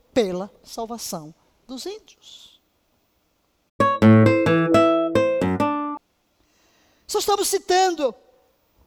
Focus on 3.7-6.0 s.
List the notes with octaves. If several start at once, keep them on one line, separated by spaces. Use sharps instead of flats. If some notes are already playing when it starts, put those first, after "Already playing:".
C#5
A2
C5
E3
E5
C5
F#2
D4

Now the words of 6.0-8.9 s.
Só estamos citando